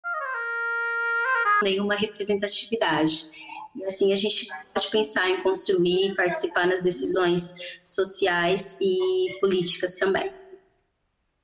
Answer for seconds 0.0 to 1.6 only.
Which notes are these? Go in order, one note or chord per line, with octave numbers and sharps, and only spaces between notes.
F5
D#5
C#5
C5
A#4
C5
A#4
G#4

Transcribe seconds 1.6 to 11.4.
nenhuma representatividade, e assim a gente pode pensar em construir e participar nas decisões sociais e políticas também.